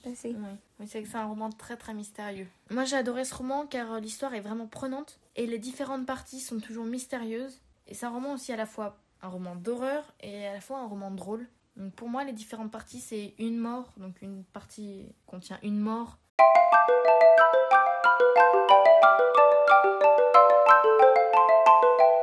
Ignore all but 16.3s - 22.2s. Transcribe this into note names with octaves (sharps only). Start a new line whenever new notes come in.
E5 G5 C6
F5
A5 D6 G6
B4
E5 A5
E5
B5 E6 G6
C5
G5 D6 G6
F5
B5 F6
B4
F5 A5 C6 G6
G4
D5 G5 B5
E5
G5 D6 F6
B4
D5 A5 D6
D5
G5 D6 F6
G4
D5 A5
B4
D5 F5 C6 E6
D5
A5 C6 E6 G6
A4
C5 G5
F5
A5 C6
E5
A5 C6
B4
E5 G5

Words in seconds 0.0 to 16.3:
passer. Oui, oui c'est que c'est un roman très très mystérieux. Moi j'ai adoré ce roman car euh, l'histoire est vraiment prenante et les différentes parties sont toujours mystérieuses. Et c'est un roman aussi à la fois un roman d'horreur et à la fois un roman drôle. Donc pour moi les différentes parties c'est une mort, donc une partie contient une mort.